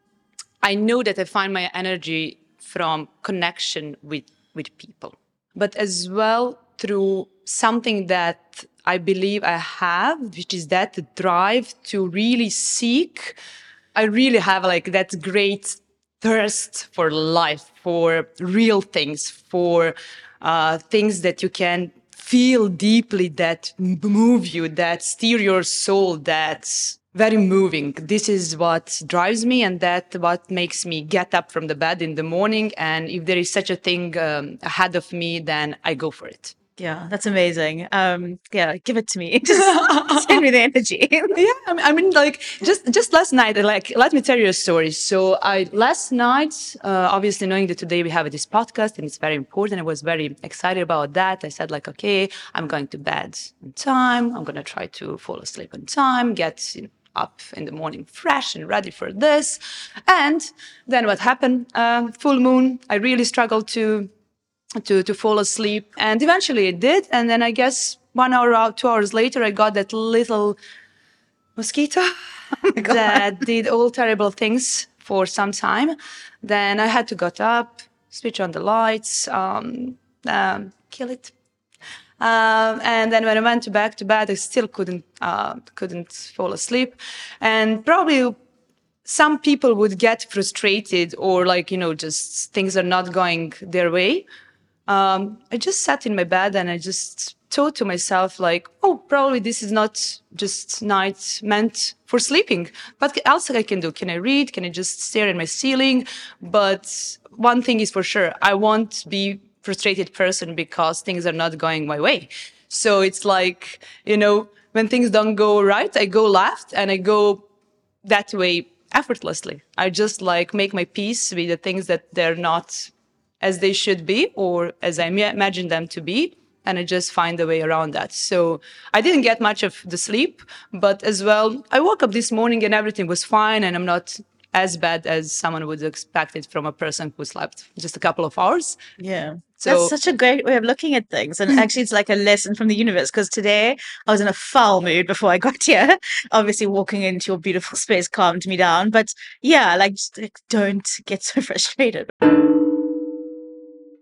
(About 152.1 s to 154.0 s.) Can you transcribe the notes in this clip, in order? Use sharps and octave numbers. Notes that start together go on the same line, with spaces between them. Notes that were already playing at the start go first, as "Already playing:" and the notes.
D4 D#4 A4 B4 A5